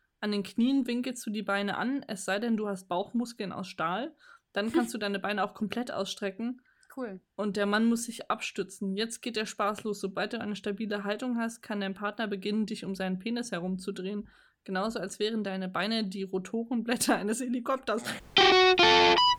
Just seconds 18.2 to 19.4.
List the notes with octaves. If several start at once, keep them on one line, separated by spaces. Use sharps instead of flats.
F#4 G4
F#4
F4 A4
B5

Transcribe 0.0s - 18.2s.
An den Knien winkelst du die Beine an, es sei denn, du hast Bauchmuskeln aus Stahl. Dann kannst du deine Beine auch komplett ausstrecken Cool. und der Mann muss sich abstützen. Jetzt geht der Spaß los. Sobald du eine stabile Haltung hast, kann dein Partner beginnen, dich um seinen Penis herumzudrehen. Genauso als wären deine Beine die Rotorenblätter eines Helikopters.